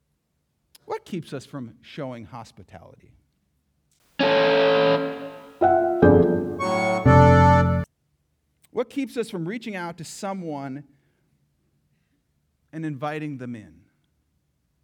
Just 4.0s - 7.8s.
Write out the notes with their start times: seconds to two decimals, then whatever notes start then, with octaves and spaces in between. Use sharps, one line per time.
4.20 C#4 A4
5.61 F4 E5 F#5
6.02 G1 F2 G#4 A4 D5 G6
6.60 A2 F#3 C#6
7.06 F1 C3 D4 A4 D5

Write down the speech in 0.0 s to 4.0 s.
What keeps us from showing hospitality?